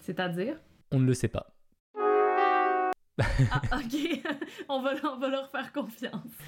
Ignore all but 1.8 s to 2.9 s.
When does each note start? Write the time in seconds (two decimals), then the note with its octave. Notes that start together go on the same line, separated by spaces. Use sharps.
1.96 C4 D#4 F#4 G#4
2.37 G4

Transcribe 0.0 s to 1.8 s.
C'est-à-dire? On ne le sait pas.